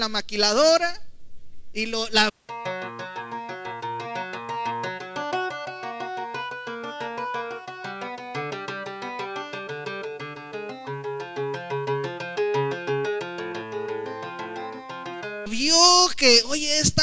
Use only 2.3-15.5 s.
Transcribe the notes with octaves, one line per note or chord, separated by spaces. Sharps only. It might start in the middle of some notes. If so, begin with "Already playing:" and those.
A#3
F#3
A#2
F#3
A#2
A#3
F#3
A#2
A#2
A#3
F#3
A#2
A#3
A#2
F#3
F#3
D4
F#4
D4
F#4
A#3
F#4
A#3
B4
B4
A#3
D4
A#3
B4
A#3
F#4
F#4
G3
B3
B3
D3
G3
G3
G3
B3
G3
D4
G3
D3
G3
D3
D3
D3
G#3
C4
C#3
C#3
F3
C#3
F3
C#3
C#3
F3
F3
G#3
C#3
F3
C#3
G#3
F3
A2
A2
G#3
A2
C4
F3
A2
C4
C4
F3
F3
G#3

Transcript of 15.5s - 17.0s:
vio que, oye, esta